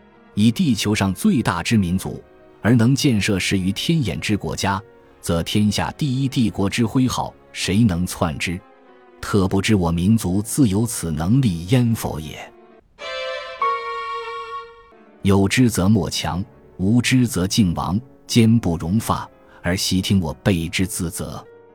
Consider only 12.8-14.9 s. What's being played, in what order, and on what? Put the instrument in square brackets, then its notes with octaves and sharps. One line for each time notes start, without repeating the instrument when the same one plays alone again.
[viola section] C5 D5 E5
[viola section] A#4 [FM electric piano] C#6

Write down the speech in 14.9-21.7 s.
有之则莫强，无之则敬王，坚不容发。而悉听我备之自责。